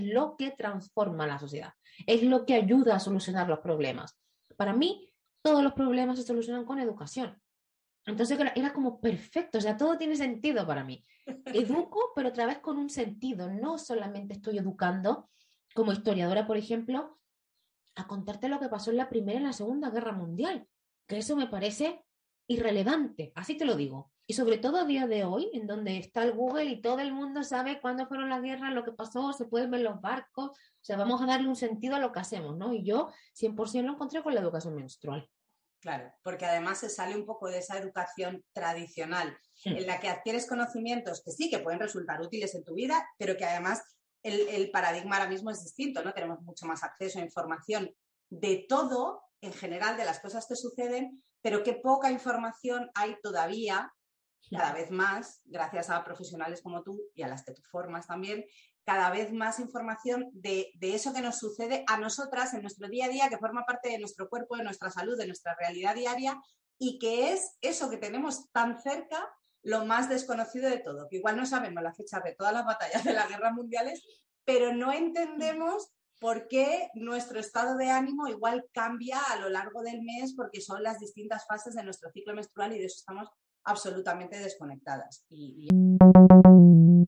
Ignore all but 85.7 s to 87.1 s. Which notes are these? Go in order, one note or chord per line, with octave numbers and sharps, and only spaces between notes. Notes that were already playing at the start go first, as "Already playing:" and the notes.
Already playing: F#3
F#3
F#3
F#3
F#3
F3
E3
F3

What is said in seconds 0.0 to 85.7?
lo que transforma la sociedad, es lo que ayuda a solucionar los problemas. Para mí, todos los problemas se solucionan con educación. Entonces era, como perfecto, o sea, todo tiene sentido para mí. Educo, pero otra vez con un sentido. No solamente estoy educando como historiadora, por ejemplo, a contarte lo que pasó en la Primera y la Segunda Guerra Mundial, que eso me parece irrelevante, así te lo digo. Y sobre todo a día de hoy, en donde está el Google y todo el mundo sabe cuándo fueron las guerras, lo que pasó, se pueden ver los barcos, o sea, vamos a darle un sentido a lo que hacemos, ¿no? Y yo 100% lo encontré con la educación menstrual. Claro, porque además se sale un poco de esa educación tradicional, en la que adquieres conocimientos que sí, que pueden resultar útiles en tu vida, pero que además el, el paradigma ahora mismo es distinto, ¿no? Tenemos mucho más acceso a información de todo en general, de las cosas que suceden, pero qué poca información hay todavía cada vez más, gracias a profesionales como tú y a las que tú formas también, cada vez más información de, eso que nos sucede a nosotras en nuestro día a día, que forma parte de nuestro cuerpo, de nuestra salud, de nuestra realidad diaria y que es eso que tenemos tan cerca, lo más desconocido de todo, que igual no sabemos la fecha de todas las batallas de las guerras mundiales, pero no entendemos por qué nuestro estado de ánimo igual cambia a lo largo del mes porque son las distintas fases de nuestro ciclo menstrual y de eso estamos absolutamente desconectadas. Y,